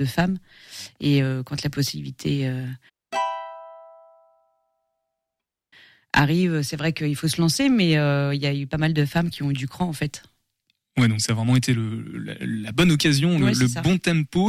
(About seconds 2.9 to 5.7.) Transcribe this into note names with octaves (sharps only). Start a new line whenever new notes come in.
E5 G5 B5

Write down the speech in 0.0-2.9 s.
femmes. Et quand la possibilité